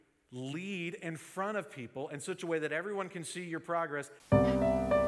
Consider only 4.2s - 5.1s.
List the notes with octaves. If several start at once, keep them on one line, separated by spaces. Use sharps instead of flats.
C2 C3 G3 B3 D5
E5
D5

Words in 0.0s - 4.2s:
lead in front of people in such a way that everyone can see your progress,